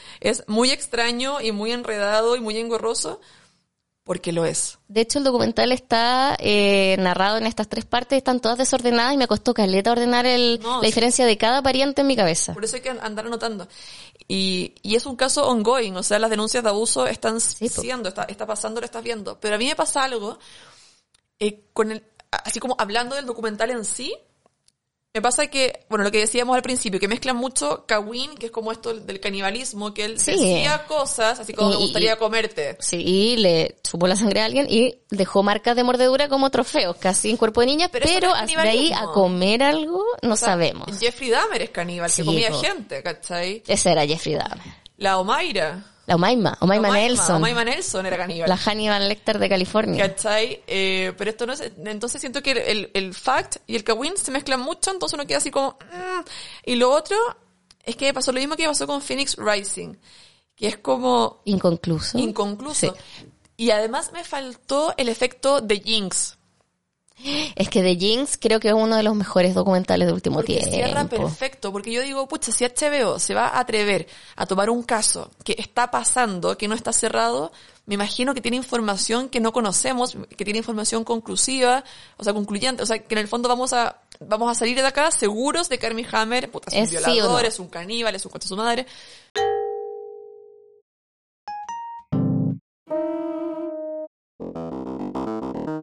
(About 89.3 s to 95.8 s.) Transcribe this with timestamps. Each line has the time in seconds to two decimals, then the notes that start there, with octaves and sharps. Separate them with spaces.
89.36 G#4 A#4 G5
91.48 G#5
91.69 A#5
92.12 A#2 D3 E3 G3 C4
92.90 D#4 E4
94.39 F1
94.55 E2
94.71 C2
94.85 C2
94.99 G1
95.14 C2
95.26 A2
95.41 C2
95.54 D#1
95.67 D#3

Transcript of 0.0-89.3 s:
es muy extraño y muy enredado y muy engorroso, porque lo es. De hecho, el documental está eh, narrado en estas tres partes, están todas desordenadas y me costó caleta ordenar el, No, la sí. diferencia de cada pariente en mi cabeza. Por eso hay que andar anotando. Y, y es un caso ongoing, o sea, las denuncias de abuso están siendo, está, está pasando, lo estás viendo. Pero a mí me pasa algo, eh, con el, así como hablando del documental en sí, me pasa que, bueno, lo que decíamos al principio, que mezclan mucho Kawin, que es como esto del canibalismo, que él Sí. decía cosas, así como Y- me gustaría y- comerte. Sí, y le chupó la sangre a alguien y dejó marcas de mordedura como trofeos, casi en cuerpo de niña, Pero pero, no hasta de ahí a comer algo no O sea, sabemos. Jeffrey Dahmer es caníbal, Sí, que comía po. gente, ¿cachai? Ese era Jeffrey Dahmer. La Omaira. La Omaima, Omaima Omaima, Nelson. Omaima Nelson era caníbal. La Hannibal Lecter de California. ¿Cachai? Eh, pero esto no es, entonces siento que el, el, el fact y el kawin se mezclan mucho, entonces uno queda así como, mm. y lo otro es que pasó lo mismo que pasó con Phoenix Rising, que es como Inconcluso. inconcluso. Sí. Y además me faltó el efecto de Jinx, Es que The Jinx creo que es uno de los mejores documentales del último porque cierra tiempo. perfecto, porque yo digo, pucha, si HBO se va a atrever a tomar un caso que está pasando, que no está cerrado, me imagino que tiene información que no conocemos, que tiene información conclusiva, o sea, concluyente, o sea, que en el fondo vamos a, vamos a salir de acá seguros de que Armie Hammer, puta, es un Es sí o violador, no. es un caníbal, es un cuento de su madre.